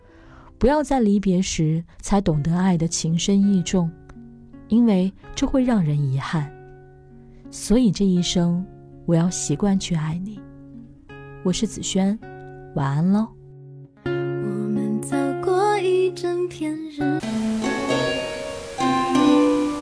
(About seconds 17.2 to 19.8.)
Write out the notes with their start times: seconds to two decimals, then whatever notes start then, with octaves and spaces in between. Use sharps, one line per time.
17.23 A3
17.62 C#4 F#4 A4
17.89 A#4 C#5 D#5
18.78 C4 F4 G5
19.15 D4 B4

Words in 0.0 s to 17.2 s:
不要在离别时才懂得爱的情深意重。因为这会让人遗憾，所以这一生我要习惯去爱你。我是子轩，晚安喽。我们走过一整片日